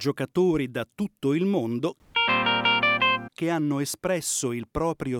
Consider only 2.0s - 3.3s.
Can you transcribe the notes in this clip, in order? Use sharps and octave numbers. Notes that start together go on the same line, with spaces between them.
A#4
A#2 G3 C4 C5
A#4
A#4
D5
C5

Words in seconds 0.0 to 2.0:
giocatori da tutto il mondo